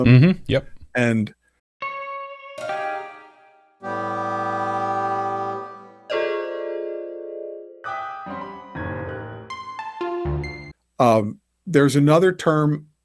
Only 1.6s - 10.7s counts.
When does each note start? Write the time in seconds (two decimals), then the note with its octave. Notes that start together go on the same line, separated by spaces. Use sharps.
1.82 C#5
2.58 D#4 F5
2.69 G4 G#4
3.83 A2 G3 B3 G4
6.10 F4 G#4 A4 C5 D5 D#5
7.84 E5 G5 G#5 D6 D#6 F#6
8.26 G3 C4 C#4 F#5 C6
8.41 B5
8.75 F#1 D#2 A2 D#3 C#4 G#6
9.05 A1 A#4 F#6
9.50 C6
9.79 A5
10.01 F4
10.25 D2
10.44 C7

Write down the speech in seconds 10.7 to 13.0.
um, there's another term